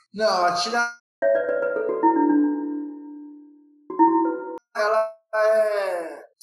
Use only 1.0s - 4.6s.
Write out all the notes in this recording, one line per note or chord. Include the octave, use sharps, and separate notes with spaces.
C#5 E5
B4 D5
B4 D5
B4
A4
F#4
E4
D4
D4
F#4
E4
F#4
B4